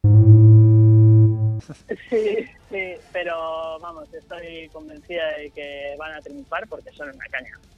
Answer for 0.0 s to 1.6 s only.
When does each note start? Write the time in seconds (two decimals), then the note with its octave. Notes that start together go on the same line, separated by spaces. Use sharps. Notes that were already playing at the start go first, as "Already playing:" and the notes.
0.04 G#2
0.14 A2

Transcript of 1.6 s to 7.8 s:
sí, sí, pero vamos, estoy convencida de que van a triunfar porque son una caña.